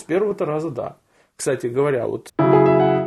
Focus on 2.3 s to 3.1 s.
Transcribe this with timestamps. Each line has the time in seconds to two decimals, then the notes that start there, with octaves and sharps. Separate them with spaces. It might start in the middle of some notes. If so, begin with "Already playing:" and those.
2.39 C#3 F#3 E4
2.53 G#4
2.66 E5
2.80 F#5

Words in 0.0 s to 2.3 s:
с первого-то раза, да. Кстати говоря, вот